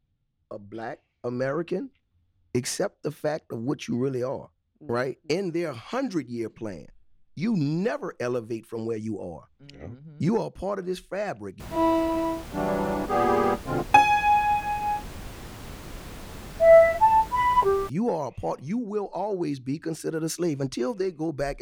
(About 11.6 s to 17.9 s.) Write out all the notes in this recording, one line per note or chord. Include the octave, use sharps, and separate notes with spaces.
E4 B5
E3 F#3 G3 D4
A#2 G3 B3 G4 G#4
B2 D3 G#3 C4 F4
G#5
E5
A5
B5
G4